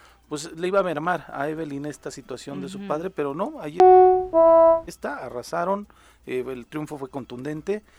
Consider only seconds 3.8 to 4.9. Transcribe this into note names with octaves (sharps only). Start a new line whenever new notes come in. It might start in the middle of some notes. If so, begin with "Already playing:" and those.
Already playing: F#4
E4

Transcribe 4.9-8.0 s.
está, arrasaron, eh, el triunfo fue contundente